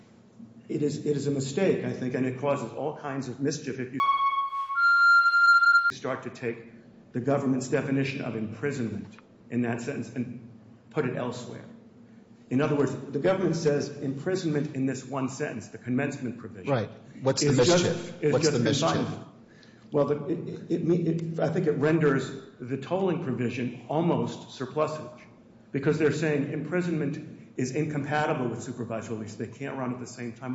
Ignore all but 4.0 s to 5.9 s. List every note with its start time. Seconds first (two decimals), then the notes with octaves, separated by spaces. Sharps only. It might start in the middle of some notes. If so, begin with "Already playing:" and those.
Already playing: C#6
4.76 F6